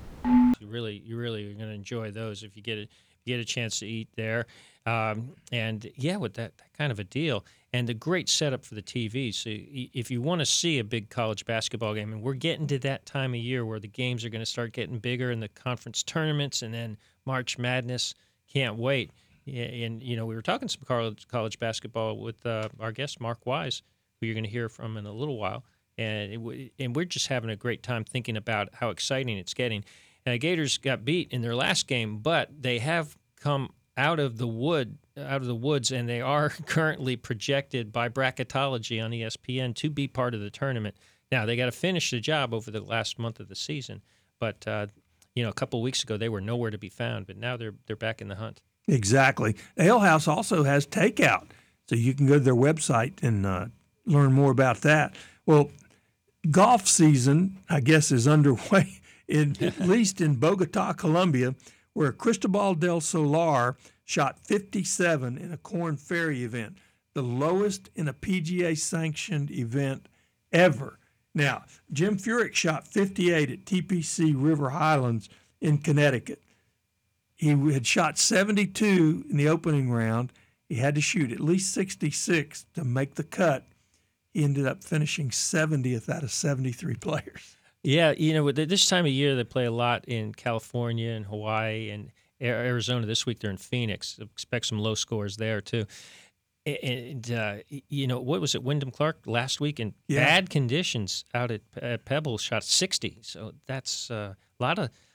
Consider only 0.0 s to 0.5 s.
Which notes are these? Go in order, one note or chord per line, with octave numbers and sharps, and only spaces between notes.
B3